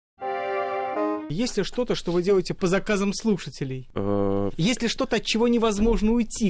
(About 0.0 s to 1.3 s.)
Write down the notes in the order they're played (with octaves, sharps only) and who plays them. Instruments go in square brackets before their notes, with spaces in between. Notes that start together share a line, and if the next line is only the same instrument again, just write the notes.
[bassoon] C4 [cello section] G4 D5 F5
[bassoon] G#3 [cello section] D#4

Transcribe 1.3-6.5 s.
Есть ли что-то, что вы делаете по заказам слушателей? Э, Есть ли что-то, от чего невозможно уйти?